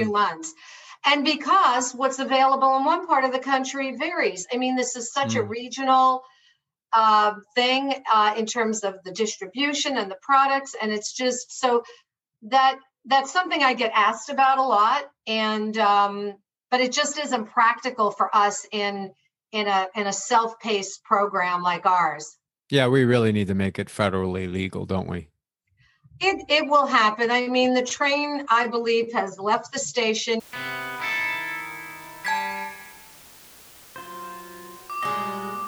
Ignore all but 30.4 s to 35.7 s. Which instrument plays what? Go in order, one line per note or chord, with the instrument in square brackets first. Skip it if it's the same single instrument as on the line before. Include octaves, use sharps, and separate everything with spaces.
[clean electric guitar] C3 B3
D#3 E4 A4
[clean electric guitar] G3 [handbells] A5 G#6 B6
[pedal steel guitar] F#3 F4 C5
[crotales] D6
[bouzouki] A#2 G#3 [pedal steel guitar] G3 F#4 D#5